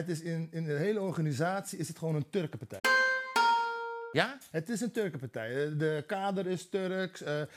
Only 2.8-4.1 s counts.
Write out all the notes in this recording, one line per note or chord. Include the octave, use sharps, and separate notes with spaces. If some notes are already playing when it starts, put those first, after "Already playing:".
C5
A#4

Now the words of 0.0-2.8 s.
het is in, in de hele organisatie is het gewoon een Turkenpartij.